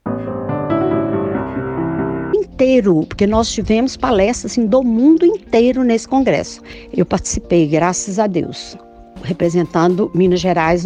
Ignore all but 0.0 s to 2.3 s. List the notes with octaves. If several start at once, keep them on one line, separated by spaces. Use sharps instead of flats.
A1 B3
G2 C4
D3 D4
A1 E4
F#4
A1 E4
G2
C2
C3
E3
C2